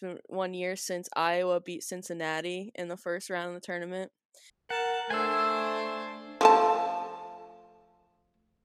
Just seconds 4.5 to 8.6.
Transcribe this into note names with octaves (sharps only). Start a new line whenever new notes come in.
A#4 F#5 A5
A3 D4 C5 G#5 E6
F3 A3 A5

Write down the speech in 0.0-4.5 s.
been one year since Iowa beat Cincinnati in the first round of the tournament,